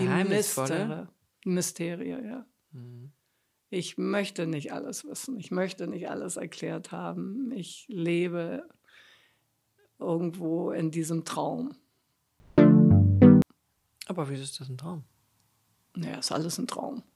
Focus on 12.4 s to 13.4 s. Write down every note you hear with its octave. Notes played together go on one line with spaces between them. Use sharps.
D3 F3 A3 D4
G2
D#3 G3 B3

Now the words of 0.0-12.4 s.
Mystere, Mysterie, ja. Ich möchte nicht alles wissen. Ich möchte nicht alles erklärt haben. Ich lebe irgendwo in diesem Traum.